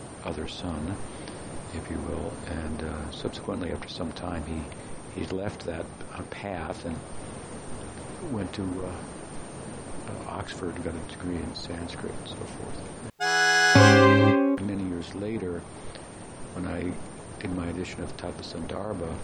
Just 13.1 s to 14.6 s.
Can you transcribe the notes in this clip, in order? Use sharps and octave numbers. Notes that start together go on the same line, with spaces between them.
E3 G#4 F#5
G#2 C#4 G4 C5